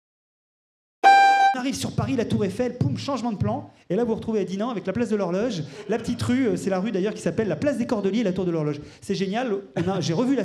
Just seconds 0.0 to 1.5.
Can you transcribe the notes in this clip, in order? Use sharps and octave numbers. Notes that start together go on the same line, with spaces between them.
G5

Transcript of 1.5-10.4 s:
arrive sur Paris, la Tour Eiffel, poum, changement de plan, et là vous vous retrouvez à Dinan avec la place de l'horloge, la petite rue, euh, c'est la rue d'ailleurs qui s'appelle la place des Cordeliers et la Tour de l'horloge. C'est génial, j'ai revu la